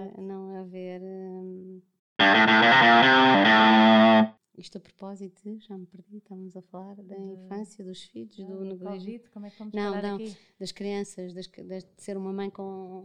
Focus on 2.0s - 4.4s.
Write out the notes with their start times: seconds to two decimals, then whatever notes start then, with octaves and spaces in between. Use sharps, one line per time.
2.20 G2
2.34 A2
2.48 A2
2.62 A#2
2.71 C3
2.82 A#2
3.02 C3
3.34 G2
3.45 A2